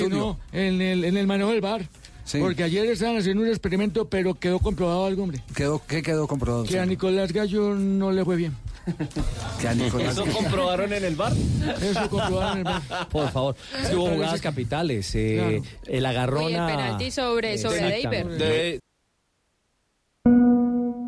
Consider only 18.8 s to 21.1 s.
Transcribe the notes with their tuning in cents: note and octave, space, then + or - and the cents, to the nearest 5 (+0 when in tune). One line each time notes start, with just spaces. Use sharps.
B3 -30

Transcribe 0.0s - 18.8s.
Tulio? no, en el, en el manejo del bar. Sí. Porque ayer estaban haciendo un experimento, pero quedó comprobado algo, hombre. Quedó, ¿Qué quedó comprobado? Que a Nicolás Gallo no le fue bien. Nicolás ¿Eso comprobaron en el bar? Eso comprobaron en el bar. Por favor. Es que hubo jugadas capitales. Eh, El agarrón el penalti sobre, sobre Exactamente. David.